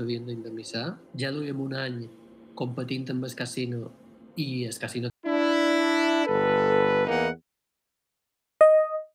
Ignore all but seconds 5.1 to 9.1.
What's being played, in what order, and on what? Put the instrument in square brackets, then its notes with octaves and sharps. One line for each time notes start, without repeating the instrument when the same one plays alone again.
[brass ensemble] D4 E4
G1 A4 B4
E2 E3 A#3 D#4 F#5
[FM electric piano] D#5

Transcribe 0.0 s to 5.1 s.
havien d'indemnitzar. Ja duíem un any competint amb el casino i el casino